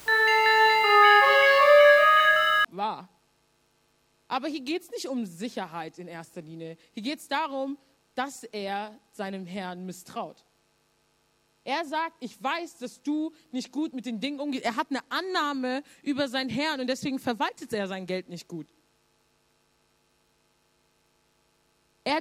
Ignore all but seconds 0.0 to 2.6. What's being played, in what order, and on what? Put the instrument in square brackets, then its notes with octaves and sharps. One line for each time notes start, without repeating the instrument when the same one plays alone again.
[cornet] A4 [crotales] A6
[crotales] C7 F7
A6
C7 F7
[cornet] G#4 [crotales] D#6
[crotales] G#6 C#7 F#7
[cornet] C#5 [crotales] D#6
[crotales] G#6 C#7 F#7
[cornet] D5 [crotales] D#6
[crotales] G#6 C#7 F#7
[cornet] D#5 [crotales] D#6
[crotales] G#6 C#7 F#7
E6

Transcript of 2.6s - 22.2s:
war. Aber hier geht es nicht um Sicherheit in erster Linie. Hier geht es darum, dass er seinem Herrn misstraut. Er sagt, ich weiß, dass du nicht gut mit den Dingen umgehst. Er hat eine Annahme über seinen Herrn und deswegen verwaltet er sein Geld nicht gut. Er